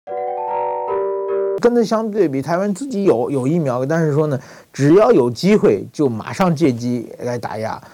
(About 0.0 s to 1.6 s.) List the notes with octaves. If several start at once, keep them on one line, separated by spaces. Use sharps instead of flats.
F#4 B4 D5 F#5
F#5
G5
A5
F#4 B4 D5 A#5
G4 A#4 D5 B5
G4 A#4 D5